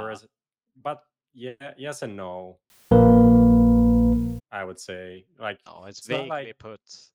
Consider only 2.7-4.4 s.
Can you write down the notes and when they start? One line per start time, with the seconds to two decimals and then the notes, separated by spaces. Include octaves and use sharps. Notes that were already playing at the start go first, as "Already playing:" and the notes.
2.91 A#1 A#3 A#4 B4